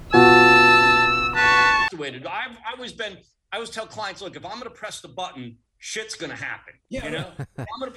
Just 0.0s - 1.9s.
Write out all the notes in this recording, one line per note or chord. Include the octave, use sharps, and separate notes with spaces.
B2 F4 F#4 A5 E6
B4 A5 C#6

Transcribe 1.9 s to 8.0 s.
the way to do. I've, I've always been. I always tell clients, look, if I'm going to press the button, shit's going to happen. Yeah. You know, if I'm going to